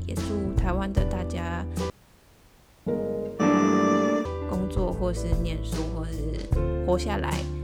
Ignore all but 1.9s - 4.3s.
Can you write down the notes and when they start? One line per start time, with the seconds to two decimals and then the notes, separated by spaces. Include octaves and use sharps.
2.86 G1 G#3 A#4
3.40 G2 E3 F#3 A3 A#3 D4 D5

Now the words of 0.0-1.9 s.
也祝台湾的大家